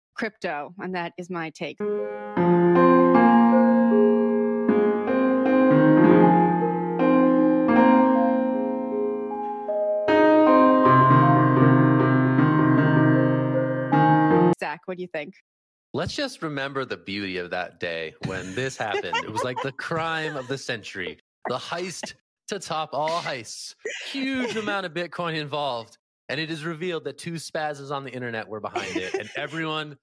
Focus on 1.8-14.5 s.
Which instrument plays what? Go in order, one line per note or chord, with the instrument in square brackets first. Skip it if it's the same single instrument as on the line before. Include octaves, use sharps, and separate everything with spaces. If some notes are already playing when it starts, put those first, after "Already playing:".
Already playing: [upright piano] G#3 [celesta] G#5
[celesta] C5
[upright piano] F3 [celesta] F4
[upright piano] C4 [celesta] C6
[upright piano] A#3 [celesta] G#5
[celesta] C5
G#4
G#4
[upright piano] G#3 [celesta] F5
[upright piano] C4 [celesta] A#4
[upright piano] C4 [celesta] D#4
[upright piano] D#3
[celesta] D#4
[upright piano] F3
G#3
F3
[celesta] G#5
A#4
[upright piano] C4 [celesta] D#4
[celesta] D#4
[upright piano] A#3
[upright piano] C4 [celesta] A#5
[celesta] F5
G#4
G#4
G#5
D#5
[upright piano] D#4 [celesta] G#4
[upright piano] C4 [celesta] C6
[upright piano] C3 [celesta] C6
[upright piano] C3
D#3
[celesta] F5
[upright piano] C3
C3
[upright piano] D#3 [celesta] A#4
[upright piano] C3 [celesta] A#4
[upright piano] D#3 [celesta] C6
[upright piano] C3
[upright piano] D#3 [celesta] D#5
[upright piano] C3
[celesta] C5
C5
[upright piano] D#3 [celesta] G#5
[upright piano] F3 [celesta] A#4